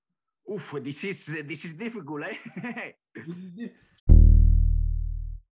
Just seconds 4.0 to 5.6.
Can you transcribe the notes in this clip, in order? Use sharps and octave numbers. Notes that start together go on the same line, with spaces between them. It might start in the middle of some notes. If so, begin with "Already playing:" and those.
D#1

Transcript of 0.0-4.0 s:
oof, this is this is difficult, eh?